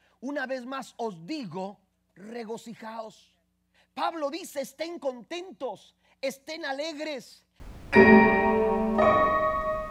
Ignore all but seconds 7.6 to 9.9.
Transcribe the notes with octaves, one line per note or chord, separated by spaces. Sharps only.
G3 A3 A#5 A#6 D7 D#7
D#5 C#6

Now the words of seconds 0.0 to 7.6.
Una vez más os digo, regocijaos. Pablo dice, estén contentos, estén alegres,